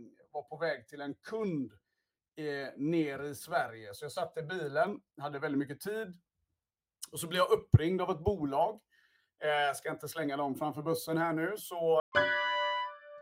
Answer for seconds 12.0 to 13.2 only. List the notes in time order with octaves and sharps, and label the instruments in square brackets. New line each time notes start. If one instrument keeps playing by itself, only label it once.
[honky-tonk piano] D5 F#6 G#6 [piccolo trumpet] B5